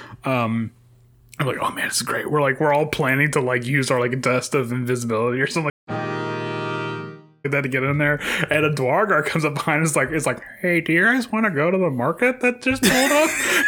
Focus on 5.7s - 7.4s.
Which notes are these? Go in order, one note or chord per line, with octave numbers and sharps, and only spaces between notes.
A#2 D#3 F3 G#3 G4